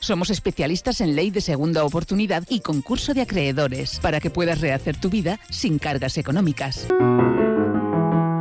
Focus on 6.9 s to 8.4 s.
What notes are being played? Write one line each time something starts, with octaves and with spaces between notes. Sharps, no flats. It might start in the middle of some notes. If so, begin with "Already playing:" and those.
Already playing: F#4
B2
C#2
A3
G#2
G#3
E3
E3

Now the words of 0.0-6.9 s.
Somos especialistas en ley de segunda oportunidad y concurso de acreedores para que puedas rehacer tu vida sin cargas económicas.